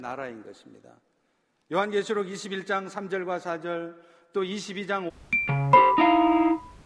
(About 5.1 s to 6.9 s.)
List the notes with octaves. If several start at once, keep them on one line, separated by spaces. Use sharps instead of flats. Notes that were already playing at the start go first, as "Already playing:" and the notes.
D7
C#3
G4 A4 C5 B5
D#4 E4 F5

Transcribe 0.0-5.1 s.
나라인 것입니다. 요한계시록 21장 3절과 4절 또 22장